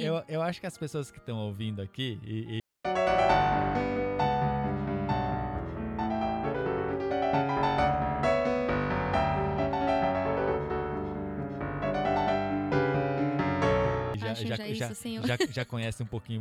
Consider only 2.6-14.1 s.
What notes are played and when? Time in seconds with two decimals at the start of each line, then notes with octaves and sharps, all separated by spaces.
2.85 F#3 D5 F#5
2.95 C#5 E5
3.07 A1 D5 F#5
3.18 E5 G5
3.29 G1 F#5 A5
3.52 G2
3.75 B3
3.96 B3
4.19 C#2 F#5 A5
4.42 C#2
4.64 G2
4.87 G2
5.09 B1 F#5 A5
5.32 B1
5.55 E2
5.77 A3
5.99 A2 F#5 A5
6.10 E5 G5
6.21 A1 E5 G5
6.43 C#3 A4 C#5
6.54 G4 B4
6.66 F#2 F#4 A4
6.77 F#4
6.89 C#4 G4
7.00 G4
7.11 C#4 D5 F#5
7.22 E5 G5
7.33 C#3 F#5 A5
7.49 G5 B5
7.56 F#1
7.63 F#5 A5
7.78 D2 D5 F#5
8.02 D2
8.23 B3 C#5 E5
8.45 B3
8.69 G1
8.91 F#2
9.13 D2 E5 G5
9.35 G3
9.58 C#4 E5 G5
9.73 F#5 A5
9.81 C#4
9.87 E5 G5
10.02 F#2 E5 G5
10.15 C#5 E5
10.25 F#1 A4 C#5
10.37 G4 B4
10.48 D2 F#4 A4
10.70 D2 F#4 A4
10.93 G2
11.15 G2
11.38 C#3
11.61 G1
11.82 G2 C#5 E5
11.94 D5 F#5
12.05 G2 E5 G5
12.16 F#5 A5
12.27 G2 E5 G5
12.50 D3
12.72 C#3 G4 B4
12.94 C#3
13.18 D3
13.39 F#2
13.62 B1 A4 C#5
13.84 B1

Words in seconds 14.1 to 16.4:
e já, já, já já, isso, já, já conhecem um pouquinho